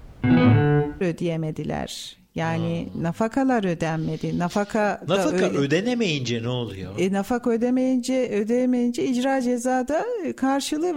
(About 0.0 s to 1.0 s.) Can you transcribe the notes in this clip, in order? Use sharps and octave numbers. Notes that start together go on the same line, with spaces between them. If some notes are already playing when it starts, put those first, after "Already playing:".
B2
E3
B3
A2
D3